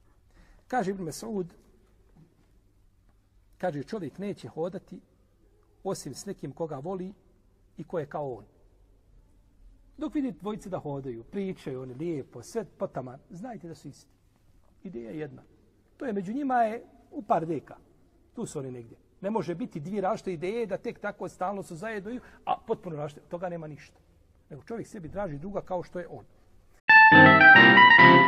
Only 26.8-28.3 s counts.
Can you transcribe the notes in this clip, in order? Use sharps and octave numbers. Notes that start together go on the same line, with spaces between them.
A5
G2 D#3 C4 A5
E5
G5
C2 A#2 G3 C4 A#5
B5
A#5
C#2 C3 F3 B5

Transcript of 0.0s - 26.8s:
Kaže Ibn Mesud, kaže čovjek neće hodati osim s nekim koga voli i ko je kao on. Dok vidite dvojice da hodaju, pričaju oni lijepo, sve potama, znajte da su isti. Ideja je jedna. To je među njima je u par deka. Tu su oni negdje. Ne može biti dvije različite ideje da tek tako stalno su zajedno, a potpuno različite. Toga nema ništa. Nego čovjek sebi draži druga kao što je on.